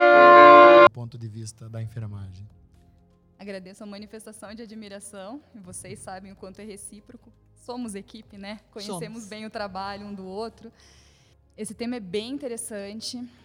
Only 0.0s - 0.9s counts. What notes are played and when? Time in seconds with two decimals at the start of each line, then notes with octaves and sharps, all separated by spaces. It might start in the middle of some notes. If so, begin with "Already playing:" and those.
Already playing: D4 F4
0.12 F2
0.35 D3
0.59 E3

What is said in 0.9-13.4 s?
ponto de vista da enfermagem. Agradeço a manifestação de admiração, e vocês sabem o quanto é recíproco. Somos equipe, né? Conhecemos Somos. bem o trabalho um do outro. Esse tema é bem interessante